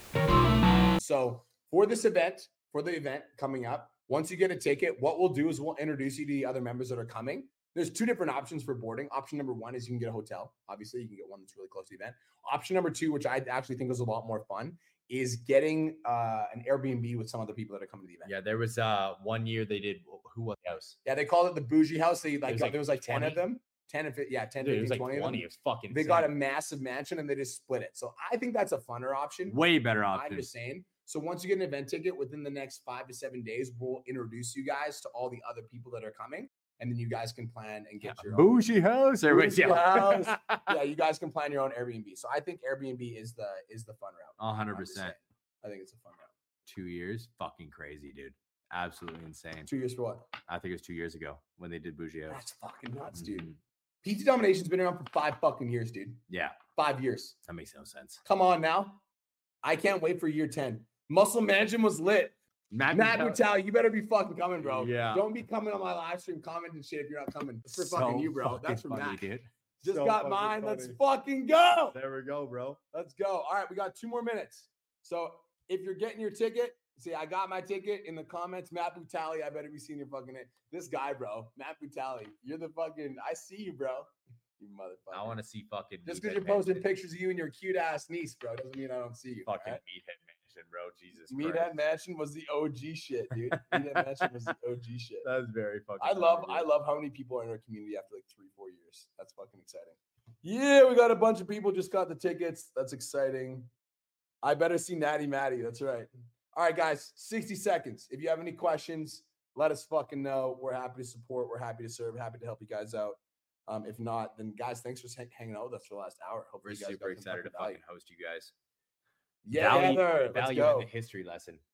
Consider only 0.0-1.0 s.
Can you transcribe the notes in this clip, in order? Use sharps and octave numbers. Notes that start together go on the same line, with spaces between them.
C3 D#3 A#4 C#5
B1 C#3 G3 F4 C6 D6 E6
A3 E5
F#3 E4 B4 A5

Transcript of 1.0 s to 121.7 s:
So for this event, for the event coming up, once you get a ticket, what we'll do is we'll introduce you to the other members that are coming. There's two different options for boarding. Option number one is you can get a hotel. Obviously, you can get one that's really close to the event. Option number two, which I actually think is a lot more fun, is getting uh, an Airbnb with some other people that are coming to the event. Yeah, there was uh one year they did who was the house? Yeah, they called it the bougie house. They like, like there was like 10 of them. 10 and 50, yeah, 10, Dude, it was like 20 of 20. them. It was fucking They got a massive mansion and they just split it. So I think that's a funner option. way better option. I'm just saying. So once you get an event ticket within the next five to seven days, we'll introduce you guys to all the other people that are coming, and then you guys can plan and get your own. Bougie house. Everybody's Bougie yelling. Yeah, you guys can plan your own Airbnb. So I think Airbnb is the is the fun route. Hundred I'm just percent. I think it's a fun route. Two years, fucking crazy, dude. Absolutely insane. Two years for what? I think it was two years ago when they did Bougie house. That's House. fucking nuts, dude. Mhm. PT Domination's been around for five fucking years, dude. Yeah, Five years. that makes no sense. Come on now. I can't wait for year 10. Muscle Mansion was lit. Matt Brutal, you better be fucking coming, bro. Yeah. Don't be coming on my live stream commenting shit if you're not coming. It's for So fucking you, bro. That's fucking from funny, Matt. dude. Just So got fucking mine. Let's fucking go. There we go, bro. Let's go. All right, we got two more minutes. So if you're getting your ticket, see, I got my ticket in the comments. Matt Butali, I better be seeing your fucking name. This guy, bro, Matt Butali, you're the fucking. I see you, bro. You motherfucker. I want to see fucking Just because you're posting pictures of you and your cute ass niece, bro, doesn't mean I don't see you. all Fucking right? Meathead Mansion, bro. Jesus Meathead. Mansion was the OG shit, dude. Meathead Mansion was the OG shit. That's very fucking. I love I love how many people are in our community after like three, four years. That's fucking exciting. Yeah, we got a bunch of people just got the tickets. That's exciting. I better see Natty Matty. That's right. All right, guys, 60 seconds. If you have any questions, let us fucking know. We're happy to support. We're happy to serve. Happy to help you guys out. Um, if not, then guys, thanks for hang- hanging out with us for the last hour. We're Hopefully, you guys super excited to fucking host you guys. Yeah, value, Heather, let's value go. in the history lesson.